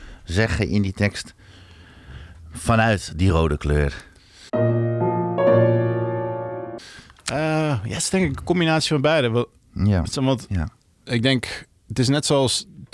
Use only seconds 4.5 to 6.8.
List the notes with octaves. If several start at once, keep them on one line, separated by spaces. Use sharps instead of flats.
A#2 D#5
F3
C#5
A#2 D5